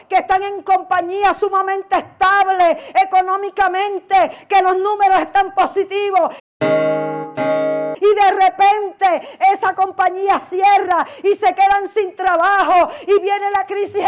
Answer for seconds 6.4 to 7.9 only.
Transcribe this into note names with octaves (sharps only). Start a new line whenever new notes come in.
D#3 G#3 C#4
D#3 G#3 C#4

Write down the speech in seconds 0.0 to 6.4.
que están en compañía sumamente estable económicamente, que los números están positivos